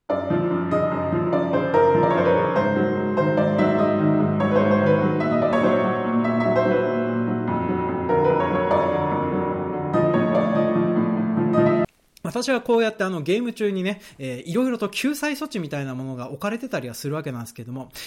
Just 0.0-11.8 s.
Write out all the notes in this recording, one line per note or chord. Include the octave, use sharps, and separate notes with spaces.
F#2 D5
F3
F#2
C#3 D#5
F#2
F3
F#2 D5
C#3 C5
F#2 A#4
F3
D5
C#5
F#2 C5
B4
C#3
G#2 C5
F#3
G#2
D#3 C5
G#2 D5
F#3 E5
G#2 D#5
D#3
G#2
F#3 C#5
B4
G#2 C5
C5
D#3
B4
F#3
A#2 E5
D#5
A#2 D5
C#5
F#3 C5
F#3
A#2
A#2 E5
E5
F#3
C5
F#3
B4
A#2
A#2
F#3
F2
F#3
F2
D3 A#4
B4
F2
C#5
F#3 C#5
F2 D5
D3
F2
F#3
F2
D3
F3 D#5
A2 C#5
A2 D5
F3 D#5
F3
A2
A2
F3
F3 D#5
E5